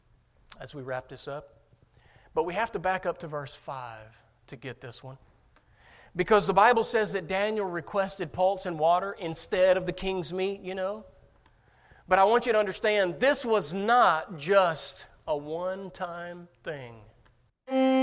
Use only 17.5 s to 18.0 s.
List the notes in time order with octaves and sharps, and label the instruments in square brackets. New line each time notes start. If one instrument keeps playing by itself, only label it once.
[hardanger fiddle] C4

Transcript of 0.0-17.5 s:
as we wrap this up. But we have to back up to verse 5 to get this one. Because the Bible says that Daniel requested pulse and water instead of the king's meat, you know. But I want you to understand this was not just a one time thing.